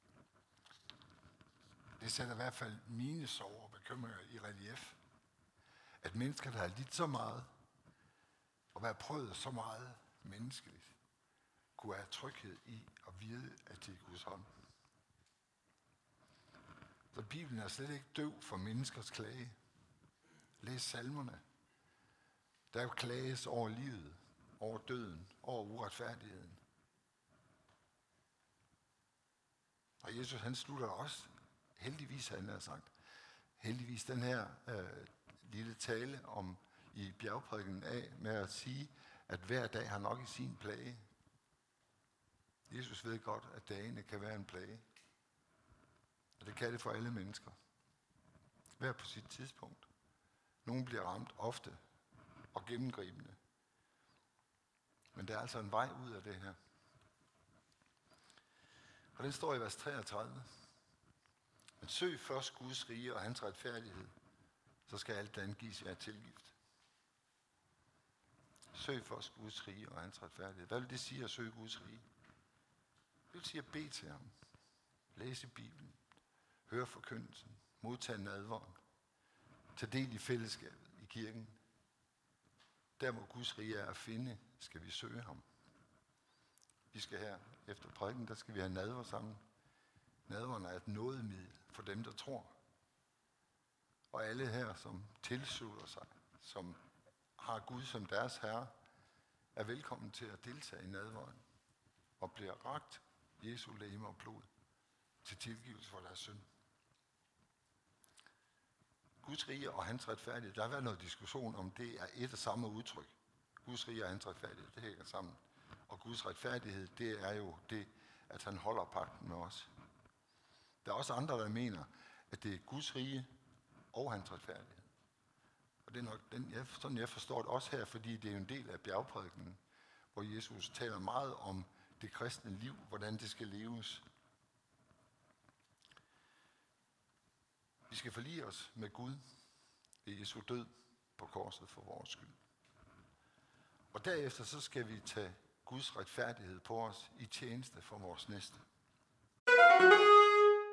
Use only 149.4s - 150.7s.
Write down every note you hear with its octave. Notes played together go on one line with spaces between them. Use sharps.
B4
F5
F#4
F#4
G#4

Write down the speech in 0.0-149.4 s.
Det sætter i hvert fald mine sorger og bekymringer i relief. At mennesker, der har lidt så meget, og været prøvet så meget menneskeligt, kunne have tryghed i at vide, at det er Guds hånd. Så Bibelen er slet ikke døv for menneskers klage. Læs salmerne. Der jo klages over livet, over døden, over uretfærdigheden. Og Jesus han slutter også, heldigvis han har sagt, heldigvis den her øh, lille tale om i bjergprædiken af med at sige, at hver dag har nok i sin plage. Jesus ved godt, at dagene kan være en plage. Og det kan det for alle mennesker. Hver på sit tidspunkt. Nogle bliver ramt ofte og gennemgribende. Men der er altså en vej ud af det her. Og den står i vers 33. Men søg først Guds rige og hans retfærdighed, så skal alt andet gives jer tilgift. Søg først Guds rige og hans retfærdighed. Hvad vil det sige at søge Guds rige? Det vil sige at bede til ham. Læse Bibelen høre forkyndelsen, modtage nadvåren, tage del i fællesskabet i kirken. Der, hvor Guds rige er at finde, skal vi søge ham. Vi skal her efter prædiken, der skal vi have nadver sammen. Nadveren er et nådemiddel for dem, der tror. Og alle her, som tilslutter sig, som har Gud som deres herre, er velkommen til at deltage i nadveren og bliver ragt Jesu læme og blod til tilgivelse for deres synd. Guds rige og hans retfærdighed, der har været noget diskussion om, det er et og samme udtryk. Guds rige og hans retfærdighed, det hænger sammen. Og Guds retfærdighed, det er jo det, at han holder pakten med os. Der er også andre, der mener, at det er Guds rige og hans retfærdighed. Og det er nok den, jeg, sådan jeg forstår det også her, fordi det er en del af bjergprædiken, hvor Jesus taler meget om det kristne liv, hvordan det skal leves. Vi skal forlige os med Gud ved Jesu død på korset for vores skyld. Og derefter så skal vi tage Guds retfærdighed på os i tjeneste for vores næste.